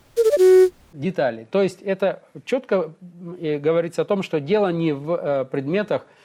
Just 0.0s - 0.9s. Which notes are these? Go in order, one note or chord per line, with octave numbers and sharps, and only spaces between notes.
A#4
A4
D5
F#4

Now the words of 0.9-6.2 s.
Детали. То есть это четко говорится о том, что дело не в предметах